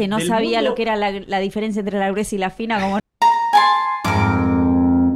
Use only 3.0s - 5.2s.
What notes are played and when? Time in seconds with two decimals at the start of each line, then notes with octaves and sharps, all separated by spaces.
3.22 A#5
3.53 G#5 A5 C6
4.04 F2 G#2 A#4 D6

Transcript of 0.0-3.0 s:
de- no sabía mundo- lo que era la, la diferencia entre la gruesa y la fina, ¿cómo